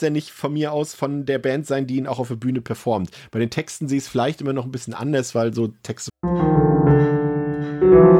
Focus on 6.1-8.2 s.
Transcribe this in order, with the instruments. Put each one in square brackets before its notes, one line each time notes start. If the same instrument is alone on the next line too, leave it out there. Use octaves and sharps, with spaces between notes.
[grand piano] F3
D#3
D3
C#3
D3
F#3
E3
F3